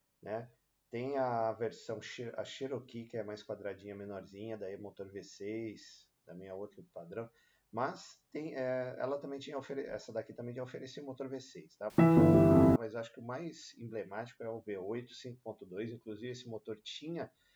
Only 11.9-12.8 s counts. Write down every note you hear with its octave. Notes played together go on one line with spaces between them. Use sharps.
E3 E4 E5
G1
G3
F2